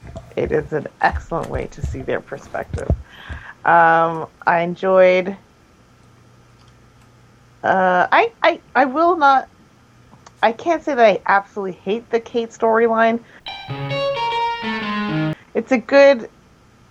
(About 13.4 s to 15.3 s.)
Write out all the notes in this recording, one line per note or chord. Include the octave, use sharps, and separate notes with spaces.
G5
C#3
C#5
A#4
A#4
A3
G#3
D#3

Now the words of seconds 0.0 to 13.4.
it is an excellent way to see their perspective. Um, I enjoyed. Uh, I, I I will not. I can't say that I absolutely hate the Kate storyline.